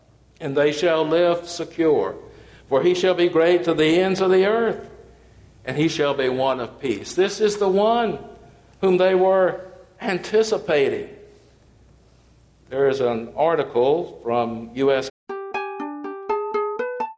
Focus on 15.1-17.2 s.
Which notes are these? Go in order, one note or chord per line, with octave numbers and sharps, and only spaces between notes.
G4
G4 G#5
D4
G4
G#4 A5
G#4
B4
A5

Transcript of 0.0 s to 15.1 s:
And they shall live secure, for he shall be great to the ends of the earth, and he shall be one of peace. This is the one whom they were anticipating. There is an article from U.S.